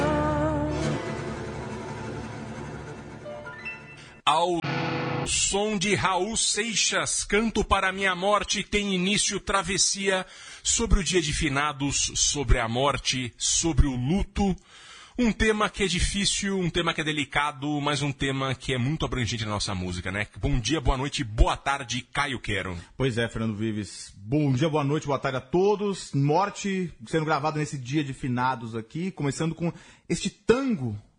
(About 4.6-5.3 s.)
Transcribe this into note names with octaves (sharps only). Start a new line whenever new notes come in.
C#3 E3 B3 D4